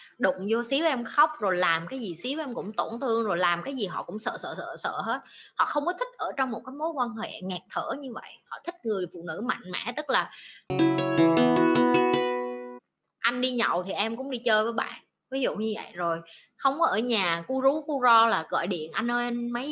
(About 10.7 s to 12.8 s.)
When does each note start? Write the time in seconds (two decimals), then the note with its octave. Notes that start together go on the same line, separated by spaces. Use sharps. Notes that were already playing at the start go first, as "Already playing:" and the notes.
Already playing: C#3 F#3
10.79 E4
10.98 C#5
11.18 E3
11.37 B3
11.56 F#4
11.75 B3
11.94 F#4
12.13 B4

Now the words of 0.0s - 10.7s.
đụng vô xíu em khóc, rồi làm cái gì xíu em cũng tổn thương, rồi làm cái gì họ cũng sợ sợ sợ sợ hết. Họ không có thích ở trong một cái mối quan hệ ngạt thở như vậy. Họ thích người phụ nữ mạnh mẽ, tức là